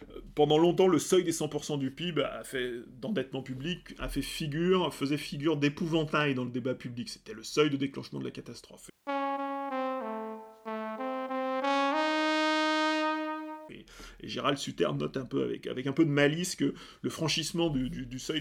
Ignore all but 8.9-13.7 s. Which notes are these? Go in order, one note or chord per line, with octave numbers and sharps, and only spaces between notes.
C#4
C#4
C4
A3
A3
C4
C4
C#4
D#4